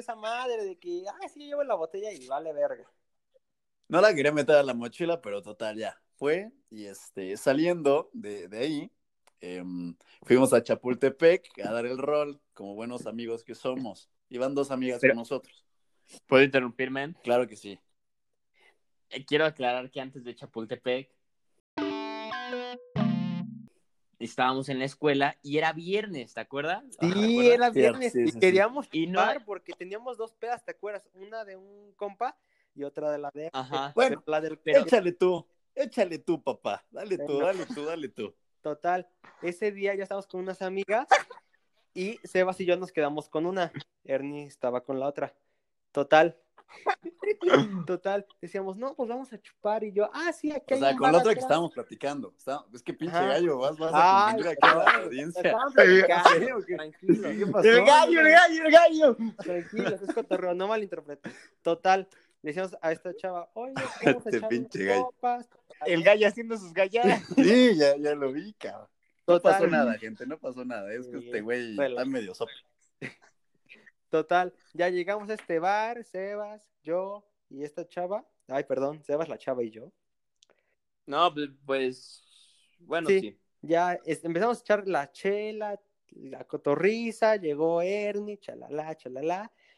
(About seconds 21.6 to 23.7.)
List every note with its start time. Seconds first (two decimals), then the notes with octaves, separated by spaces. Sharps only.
21.78 D4 D#4 G4 E5
21.91 E5 A5
22.31 B3 F#5 C6 G6 G#6
22.52 B4
22.96 C#3 F3 G#3 A#3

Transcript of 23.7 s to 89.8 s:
estábamos en la escuela y era viernes, ¿te acuerdas? ¿Te Sí, acuerdas? era viernes sí, sí, y queríamos Y no- porque teníamos dos pedas, ¿te acuerdas? Una de un compa y otra de la de... Ajá. Bueno, la del pero- échale tú, échale tú, papá. Dale tú, dale tú, dale tú. Total, ese día ya estábamos con unas amigas y Sebas y yo nos quedamos con una. Ernie estaba con la otra. Total. Total. Decíamos, no, pues vamos a chupar. Y yo, ah, sí, aquí O hay sea, un con la otra que atrás". estábamos platicando. Está- es que pinche Ajá. gallo, vas, vas a Ay, confundir aquí a la audiencia. estaban platicando, ¿Sí o? Tranquilo, ¿Qué pasó? ¡El gallo, el gallo, el gallo! tranquilo, es cotorreo, no malinterpretes. Total, le decíamos a esta chava, oye, vamos a Este echar pinche gallo. copas. El gallo haciendo sus galladas. Sí, ya, ya lo vi, cabrón. No Total, pasó nada, gente, no pasó nada. Es que Sí, este güey está medio sopa. Total, ya llegamos a este bar, Sebas, yo y esta chava. Ay, perdón, Sebas, la chava y yo. No, pues, bueno, Sí. sí. Ya es- empezamos a echar la chela, la cotorriza, llegó Ernie, chalala, chalala.